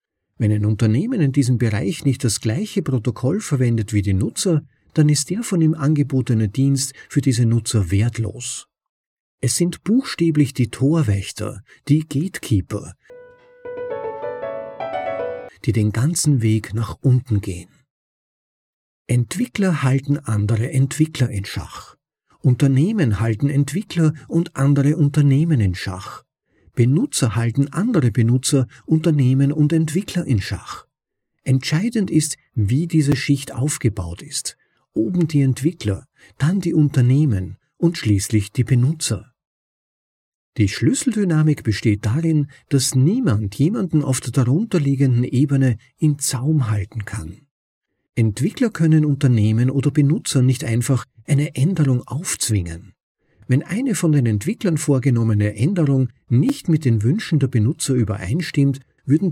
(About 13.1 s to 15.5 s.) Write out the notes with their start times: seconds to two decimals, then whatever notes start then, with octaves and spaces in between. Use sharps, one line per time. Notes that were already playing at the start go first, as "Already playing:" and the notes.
Already playing: B4
13.65 B4
13.77 B4
13.90 A4 C#5
14.03 A4 C#5
14.22 B4 D5
14.42 C#5 E5
14.80 E5 G5
14.93 D5 F#5
15.06 C#5 E5
15.19 B4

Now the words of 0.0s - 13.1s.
Wenn ein Unternehmen in diesem Bereich nicht das gleiche Protokoll verwendet wie die Nutzer, dann ist der von ihm angebotene Dienst für diese Nutzer wertlos. Es sind buchstäblich die Torwächter, die Gatekeeper,